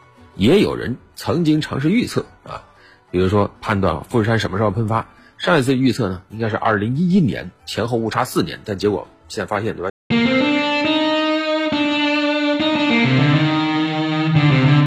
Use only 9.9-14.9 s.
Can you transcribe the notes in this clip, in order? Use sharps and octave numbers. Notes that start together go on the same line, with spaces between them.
A#3
C4
D4
D#4
D4
D#4
D4
A#3
C3
D3
D#3
D3
C3
D3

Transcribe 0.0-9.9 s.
也有人曾经尝试预测啊。比如说，判断富士山什么时候喷发，上一次预测呢，应该是二零一一年，前后误差四年，但结果现在发现，对吧？